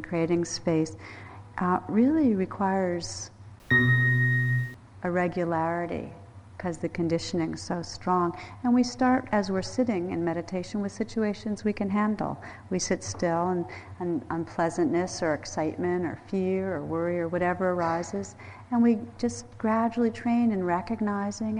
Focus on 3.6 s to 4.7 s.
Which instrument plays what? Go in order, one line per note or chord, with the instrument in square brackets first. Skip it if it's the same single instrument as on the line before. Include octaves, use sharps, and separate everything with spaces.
[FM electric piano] B2 A#6